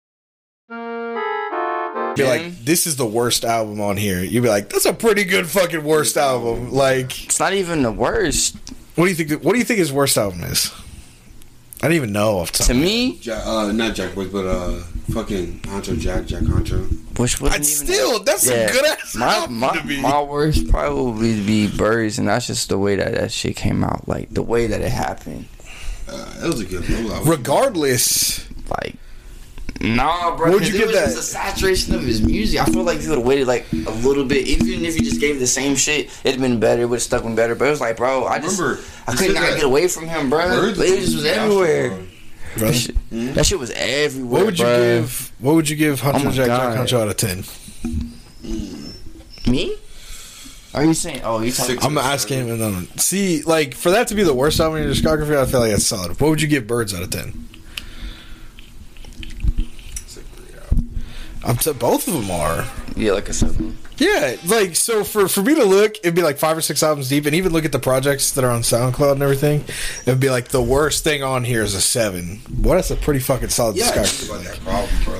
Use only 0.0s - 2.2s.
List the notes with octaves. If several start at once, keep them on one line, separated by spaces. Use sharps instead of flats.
A#3 A#4
G#4 A4 B5
D#4 F4 F#4 A4
A#3 D#4 F4 G4 A4 C5